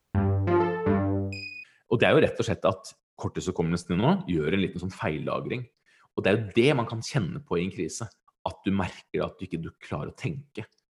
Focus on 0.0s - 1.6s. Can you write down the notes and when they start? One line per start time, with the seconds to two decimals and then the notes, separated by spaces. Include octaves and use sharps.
0.15 G2
0.47 F3
0.60 A4
0.86 G2
1.32 D#7